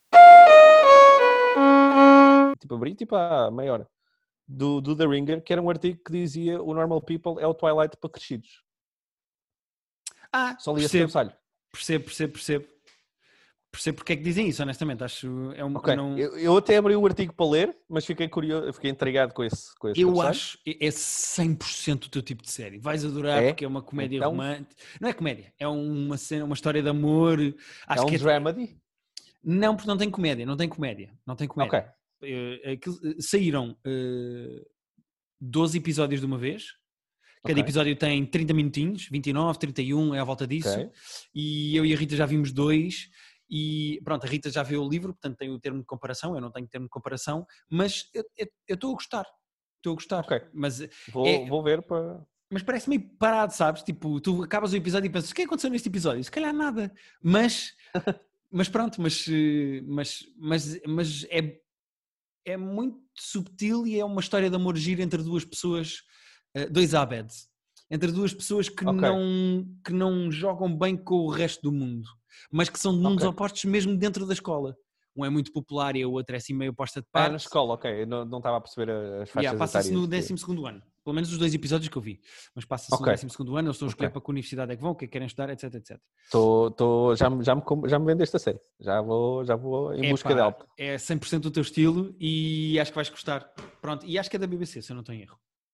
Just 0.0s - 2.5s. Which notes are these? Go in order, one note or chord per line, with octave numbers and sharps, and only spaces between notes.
F5
D#5
C#5
B4
C#4
C#4